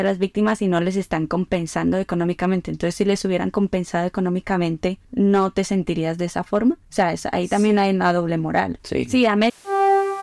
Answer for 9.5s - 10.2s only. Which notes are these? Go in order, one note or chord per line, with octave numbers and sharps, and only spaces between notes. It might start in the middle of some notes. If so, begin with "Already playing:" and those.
G4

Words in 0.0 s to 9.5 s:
a las víctimas y no les están compensando económicamente. Entonces, si les hubieran compensado económicamente, ¿no te sentirías de esa forma? O sea, es- ahí también hay una doble moral. Sí. dame